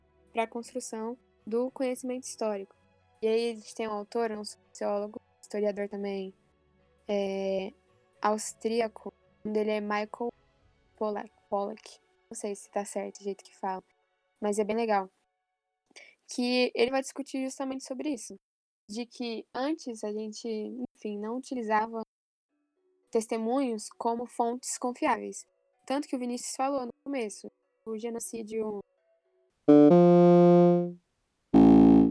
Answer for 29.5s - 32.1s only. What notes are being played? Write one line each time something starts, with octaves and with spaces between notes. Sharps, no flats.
D3
F3
A1